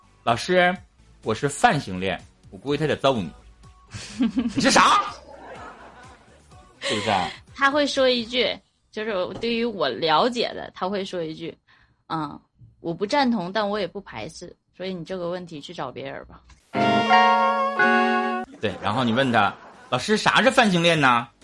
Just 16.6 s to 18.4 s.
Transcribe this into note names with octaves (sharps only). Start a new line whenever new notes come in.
G#2 C3 A3 A#4 F5
C#5 F5 F#5 A#5
A#3 F#4 G#4 C#5 F#6